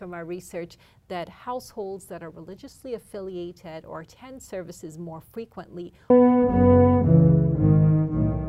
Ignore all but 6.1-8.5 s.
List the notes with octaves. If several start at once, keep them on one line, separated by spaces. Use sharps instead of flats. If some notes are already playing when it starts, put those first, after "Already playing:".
Already playing: B3
F#1 F#2 C#3 B3
C#2 C#3 E3
G#1 G#2 D#3
B1 A2 D#3